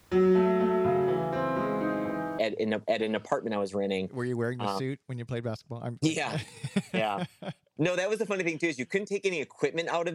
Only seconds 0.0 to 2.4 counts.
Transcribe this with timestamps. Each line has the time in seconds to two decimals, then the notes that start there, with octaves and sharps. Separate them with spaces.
0.11 F#3
0.35 A3
0.60 A3
0.85 C#3
1.08 E3
1.32 C4
1.56 G#3
1.81 D#4
2.05 E3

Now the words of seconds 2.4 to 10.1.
at, in a, at an apartment I was renting. Were you wearing the Um, suit when you played basketball? I'm, Yeah. Yeah. No, that was the funny thing too is you couldn't take any equipment out of